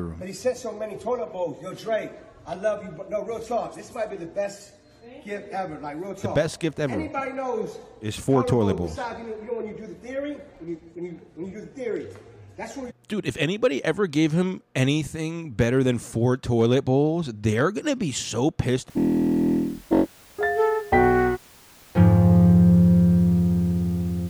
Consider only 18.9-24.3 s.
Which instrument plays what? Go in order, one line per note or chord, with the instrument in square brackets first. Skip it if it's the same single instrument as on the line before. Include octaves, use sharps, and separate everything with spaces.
[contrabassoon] E1
F#1
[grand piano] G#4 F5 A6
[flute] A4
[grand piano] B1 G5 B6 [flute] F#4
[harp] F2 G#2 F3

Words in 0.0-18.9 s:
room. But he sent so many toilet bowls. Yo, Drake, I love you, but no, real talk. This might be the best gift ever. Like real talk. The best gift ever Anybody knows is four toilet bowls. Besides, you know, you know when you do the theory, when you when you when you do the theory, that's what. Dude, if anybody ever gave him anything better than four toilet bowls, they're to be so pissed